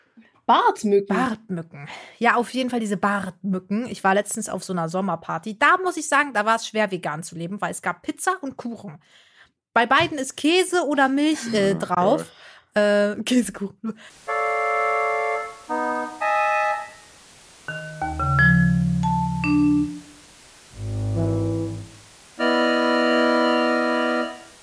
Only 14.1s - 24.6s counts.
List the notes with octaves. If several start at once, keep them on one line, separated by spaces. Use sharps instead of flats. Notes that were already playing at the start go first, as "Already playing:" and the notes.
A4 C#5 D5 F5
B3 D#4
D#5 E5 G#5 A5 D#6
D#3
D#2
C#3
F3
A5
D4
G#1
E3
B3 E4 D5 D#5 F6